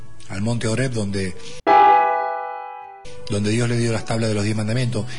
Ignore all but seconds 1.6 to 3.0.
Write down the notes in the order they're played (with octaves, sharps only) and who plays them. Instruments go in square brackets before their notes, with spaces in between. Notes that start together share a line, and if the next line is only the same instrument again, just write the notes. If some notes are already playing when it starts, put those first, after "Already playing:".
[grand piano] G4 B4 E5 G#5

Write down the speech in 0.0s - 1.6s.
al monte Oreb, donde,